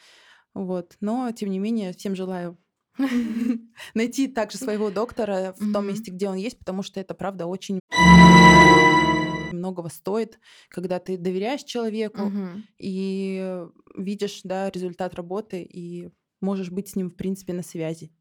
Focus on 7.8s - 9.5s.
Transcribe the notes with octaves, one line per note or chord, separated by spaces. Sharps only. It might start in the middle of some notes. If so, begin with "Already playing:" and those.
D2 D#3 F3 E4 B5 B6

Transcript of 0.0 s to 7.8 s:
Вот. Но, тем не менее, всем желаю найти также своего доктора в том месте, где он есть, потому что это, правда, очень